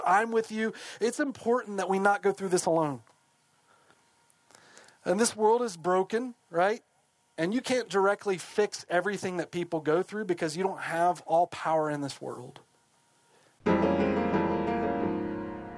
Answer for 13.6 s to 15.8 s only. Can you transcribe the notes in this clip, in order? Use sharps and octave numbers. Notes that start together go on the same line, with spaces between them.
F2 E3 G3 G#3 C4
A#3 C#4
G#3 C4
A#3
F2 E3 G3 G#3
A#3
A#3
A#3 C#4
G#2 F3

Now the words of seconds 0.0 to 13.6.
I'm with you. It's important that we not go through this alone. And this world is broken, right? And you can't directly fix everything that people go through because you don't have all power in this world.